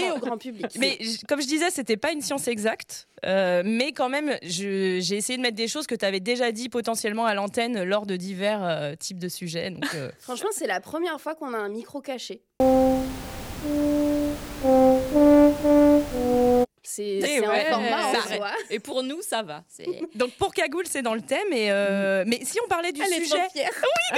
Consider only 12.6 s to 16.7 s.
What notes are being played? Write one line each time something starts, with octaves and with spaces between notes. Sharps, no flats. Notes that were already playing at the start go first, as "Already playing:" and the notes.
Already playing: C4
D4
C4
D4
D4
B3